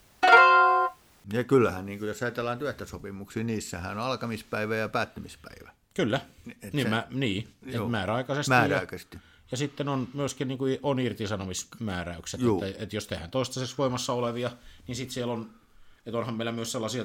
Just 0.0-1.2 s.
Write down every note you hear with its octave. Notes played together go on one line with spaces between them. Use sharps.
F#4 A#4 C5 F5